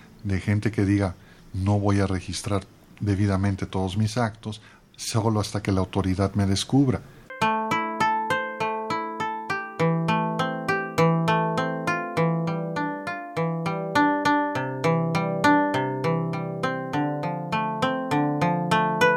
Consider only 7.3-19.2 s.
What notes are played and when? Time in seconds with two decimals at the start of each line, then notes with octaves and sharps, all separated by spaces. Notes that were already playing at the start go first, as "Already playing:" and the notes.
Already playing: C5
7.41 A3
7.71 E4
8.00 A4
8.30 C5
8.60 A3
8.90 E4
9.20 A4
9.50 G4
9.79 E3
10.08 A3
10.39 C4
10.68 G4
10.98 E3
11.28 A3
11.57 C4
11.87 F4
12.17 E3
12.47 G3
12.76 D4
13.07 F4
13.37 E3
13.66 G3
13.95 D4
14.25 D4
14.55 C3
14.84 E3
15.15 G3
15.44 D4
15.74 C3
16.04 E3
16.33 G3
16.63 C4
16.93 D3
17.23 F3
17.52 A3
17.82 C4
18.11 D3
18.41 F3
18.71 A3
19.01 B4